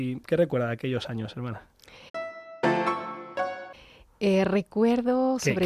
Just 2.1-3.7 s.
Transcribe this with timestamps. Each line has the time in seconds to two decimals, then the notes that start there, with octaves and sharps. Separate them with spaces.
2.14 E5
2.63 D3 F3 A3 C4 A4
2.87 C#6 E6
3.37 C#5 F#5